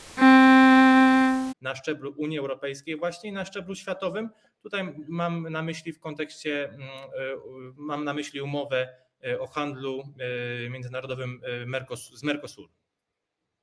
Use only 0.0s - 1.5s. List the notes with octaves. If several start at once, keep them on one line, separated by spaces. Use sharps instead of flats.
C4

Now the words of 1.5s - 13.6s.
na szczeblu Unii Europejskiej, właśnie na szczeblu światowym. Tutaj mam na myśli w kontekście, mm, e, mam na myśli umowę e, o handlu e, międzynarodowym z Mercosur.